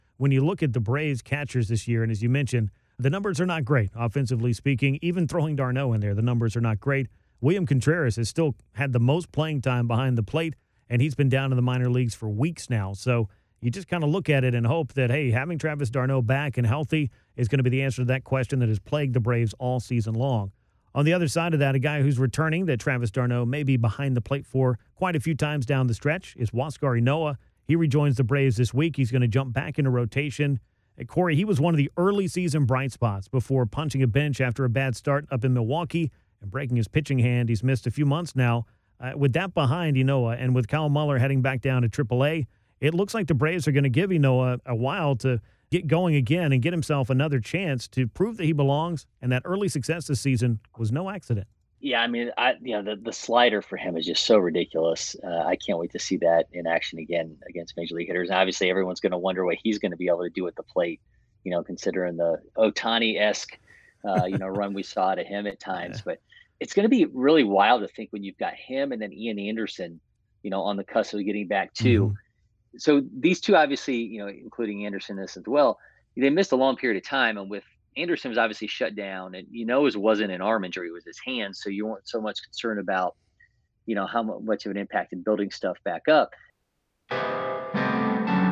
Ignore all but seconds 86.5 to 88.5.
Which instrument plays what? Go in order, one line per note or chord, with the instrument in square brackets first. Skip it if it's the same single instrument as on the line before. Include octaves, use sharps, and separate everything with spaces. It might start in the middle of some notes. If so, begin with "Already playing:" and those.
[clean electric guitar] G4 B4 C5 D#5 E5 G#5
G3 A3 B3 C4 G4 D#5
D3 F#3 G3 C#4 A5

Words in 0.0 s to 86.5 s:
when you look at the Braves catchers this year, and as you mentioned, the numbers are not great offensively speaking. Even throwing d'Arnaud in there, the numbers are not great. William Contreras has still had the most playing time behind the plate, and he's been down in the minor leagues for weeks now. So you just kind of look at it and hope that, hey, having Travis d'Arnaud back and healthy is going to be the answer to that question that has plagued the Braves all season long. On the other side of that, a guy who's returning that Travis d'Arnaud may be behind the plate for quite a few times down the stretch is Huascar Ynoa. He rejoins the Braves this week. He's going to jump back into rotation. Uh, Corey, he was one of the early season bright spots before punching a bench after a bad start up in Milwaukee and breaking his pitching hand. He's missed a few months now. Uh, with that behind Ynoa and with Kyle Muller heading back down to AAA, it looks like the Braves are going to give Ynoa a while to get going again and get himself another chance to prove that he belongs. And that early success this season was no accident. Yeah, I mean, I you know the, the slider for him is just so ridiculous. Uh, I can't wait to see that in action again against major league hitters. And obviously, everyone's going to wonder what he's going to be able to do at the plate. You know, considering the Ohtani esque uh, you know, run we saw to him at times. Yeah. But it's going to be really wild to think when you've got him and then Ian Anderson, you know, on the cusp of getting back too. Mm-hmm. So these two, obviously, you know, including Anderson this as well, they missed a long period of time, and with Anderson was obviously shut down, and you know it wasn't an arm injury; it was his hand. So you weren't so much concerned about, you know, how much of an impact in building stuff back up.